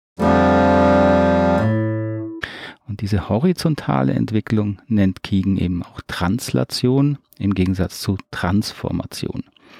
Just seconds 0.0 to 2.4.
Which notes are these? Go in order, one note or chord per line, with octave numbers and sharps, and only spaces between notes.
F2 D3 F3 G3 A3
A2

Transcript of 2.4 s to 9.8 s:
Und diese horizontale Entwicklung nennt Keegan eben auch Translation im Gegensatz zu Transformation.